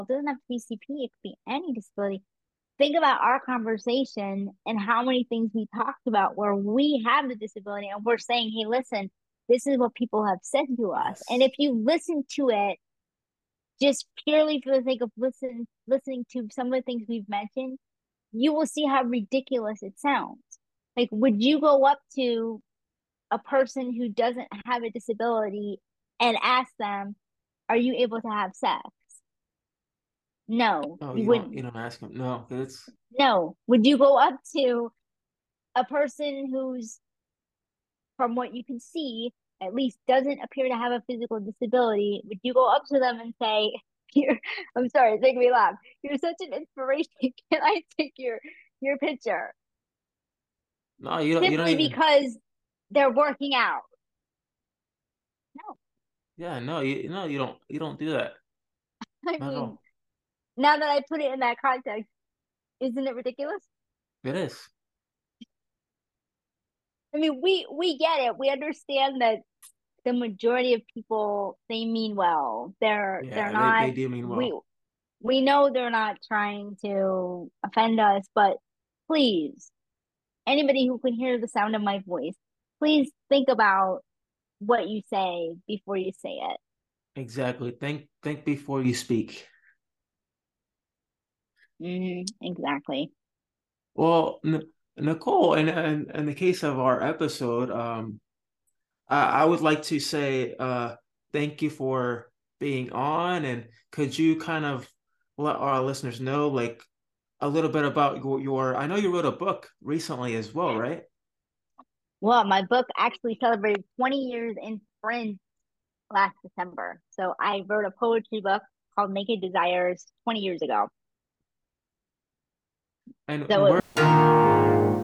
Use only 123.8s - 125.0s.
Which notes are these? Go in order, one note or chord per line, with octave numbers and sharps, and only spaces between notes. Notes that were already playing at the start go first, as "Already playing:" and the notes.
A#2 D3 D#3 A#4
G#2